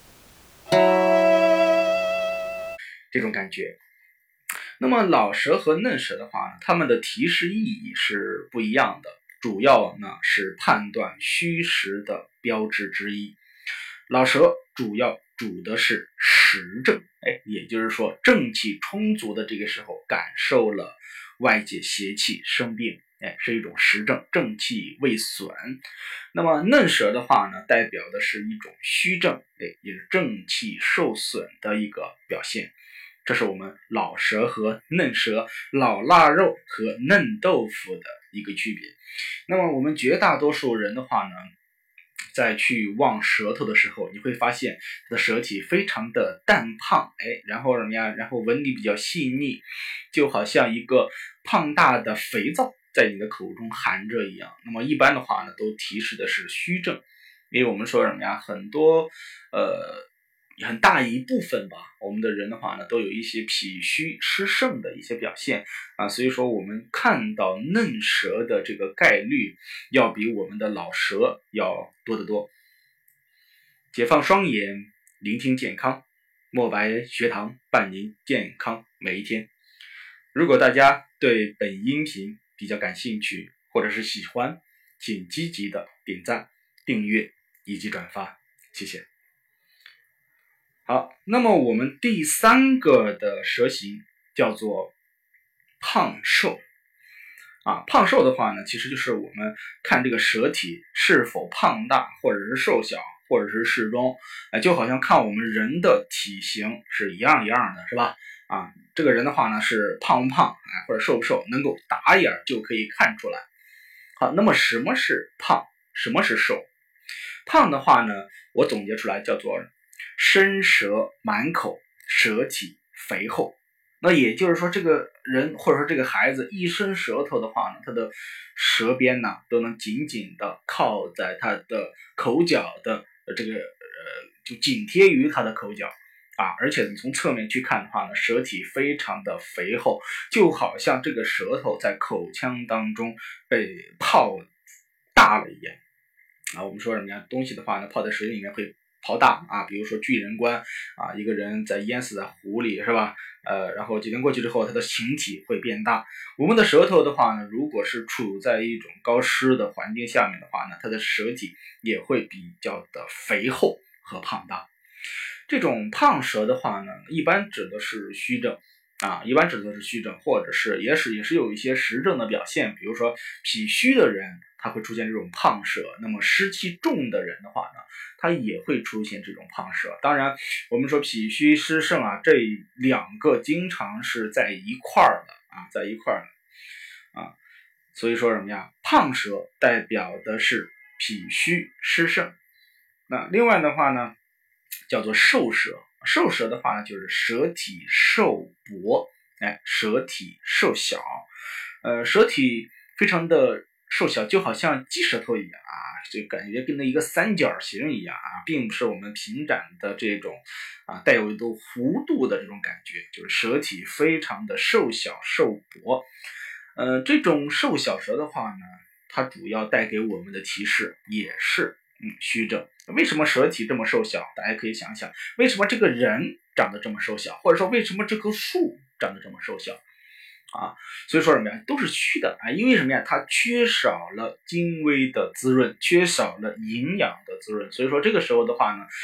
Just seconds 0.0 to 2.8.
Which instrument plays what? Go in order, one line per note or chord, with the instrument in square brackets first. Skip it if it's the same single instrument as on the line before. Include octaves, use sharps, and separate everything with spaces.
[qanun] F#3 [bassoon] E4 [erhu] E5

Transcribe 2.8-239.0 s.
这种感觉。那么老舌和嫩舌的话呢，它们的提示意义是不一样的，主要呢是判断虚实的标志之一。老舌主要主的是实证，哎，也就是说正气充足的这个时候感受了外界邪气生病，哎，是一种实证，正气未损。那么嫩舌的话呢，代表的是一种虚症，哎，也是正气受损的一个表现。这是我们老舌和嫩舌、老腊肉和嫩豆腐的一个区别。那么我们绝大多数人的话呢，在去望舌头的时候，你会发现它的舌体非常的淡胖，哎，然后什么呀？然后纹理比较细腻，就好像一个胖大的肥皂在你的口中含着一样。那么一般的话呢，都提示的是虚症，因为我们说什么呀？很多呃。很大一部分吧，我们的人的话呢，都有一些脾虚湿盛的一些表现啊，所以说我们看到嫩舌的这个概率要比我们的老舌要多得多。解放双眼，聆听健康，墨白学堂伴您健康每一天。如果大家对本音频比较感兴趣或者是喜欢，请积极的点赞、订阅以及转发，谢谢。好，那么我们第三个的舌形叫做胖瘦啊，胖瘦的话呢，其实就是我们看这个舌体是否胖大，或者是瘦小，或者是适中，哎，就好像看我们人的体型是一样一样的，是吧？啊，这个人的话呢是胖不胖，哎，或者瘦不瘦，能够打眼就可以看出来。好，那么什么是胖？什么是瘦？胖的话呢，我总结出来叫做。伸舌满口，舌体肥厚，那也就是说，这个人或者说这个孩子一伸舌头的话呢，他的舌边呢都能紧紧的靠在他的口角的这个呃，就紧贴于他的口角啊，而且你从侧面去看的话呢，舌体非常的肥厚，就好像这个舌头在口腔当中被泡大了一样啊。我们说什么呀？东西的话呢，泡在水里面会。好大啊！比如说巨人观啊，一个人在淹死在湖里，是吧？呃，然后几天过去之后，他的形体会变大。我们的舌头的话呢，如果是处在一种高湿的环境下面的话呢，它的舌体也会比较的肥厚和胖大。这种胖舌的话呢，一般指的是虚症啊，一般指的是虚症，或者是也是也是有一些实症的表现，比如说脾虚的人。他会出现这种胖舌，那么湿气重的人的话呢，他也会出现这种胖舌。当然，我们说脾虚湿盛啊，这两个经常是在一块儿的啊，在一块儿的啊，所以说什么呀？胖舌代表的是脾虚湿盛。那另外的话呢，叫做瘦舌。瘦舌的话呢，就是舌体瘦薄，哎，舌体瘦小，呃，舌体非常的。瘦小就好像鸡舌头一样啊，就感觉跟那一个三角形一样啊，并不是我们平展的这种啊，带有一度弧度的这种感觉，就是舌体非常的瘦小瘦薄。呃，这种瘦小舌的话呢，它主要带给我们的提示也是嗯虚症。为什么舌体这么瘦小？大家可以想想，为什么这个人长得这么瘦小，或者说为什么这棵树长得这么瘦小？啊，所以说什么呀，都是虚的啊，因为什么呀，它缺少了精微的滋润，缺少了营养的滋润，所以说这个时候的话呢，